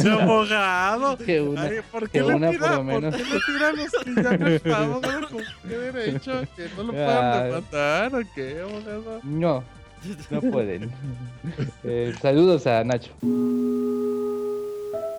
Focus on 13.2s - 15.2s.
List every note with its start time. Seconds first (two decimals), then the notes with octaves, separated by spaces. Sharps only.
13.23 B2 G#4
14.93 E5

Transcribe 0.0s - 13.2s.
¡Ese menos- abogado! que una- Ay, ¿por qué que le una tira, por lo ¿por menos- qué le tiran los que ya no estamos? ¿Con qué derecho? ¿Que no lo puedan Ah. demandar o qué, abogado? No, no pueden. Eh, saludos a Nacho.